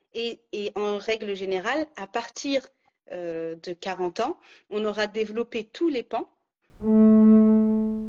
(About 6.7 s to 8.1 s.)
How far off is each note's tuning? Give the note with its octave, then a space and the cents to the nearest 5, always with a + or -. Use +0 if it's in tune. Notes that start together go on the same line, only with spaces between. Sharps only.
A3 -20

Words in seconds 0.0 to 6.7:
Et, et en règle générale, à partir euh, de 40 ans, on aura développé tous les pans,